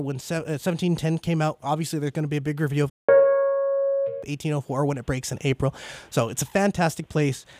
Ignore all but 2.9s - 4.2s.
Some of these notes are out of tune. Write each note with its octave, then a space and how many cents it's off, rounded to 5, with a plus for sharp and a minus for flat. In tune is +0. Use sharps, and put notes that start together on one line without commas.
A#4 +10 C#5 -10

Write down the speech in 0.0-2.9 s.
When se- uh, 1710 came out, obviously there's going to be a big review of